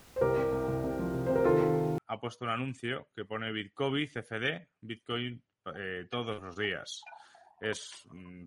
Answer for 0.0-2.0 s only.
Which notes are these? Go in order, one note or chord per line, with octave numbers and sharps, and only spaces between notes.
C5
C2 G4 A#4
C3
C2
C2
C3
F3
C3
C3 C5
A#4
D#3 F4 A4
D#3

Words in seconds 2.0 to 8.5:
ha puesto un anuncio que pone Bitcoin CFD, Bitcoin eh, todos los días. Es mm,